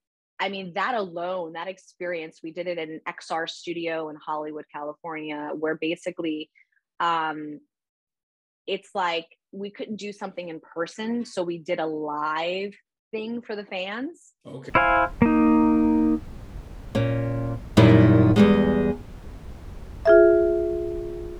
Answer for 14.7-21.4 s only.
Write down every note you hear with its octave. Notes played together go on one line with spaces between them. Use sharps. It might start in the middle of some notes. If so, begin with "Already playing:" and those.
E4 C5 F5 G#5
A#3 D#4
A#2 C#4
F#2 A#2 D#3 G3 E4
E2 G3 G#3
F4 G#4 E5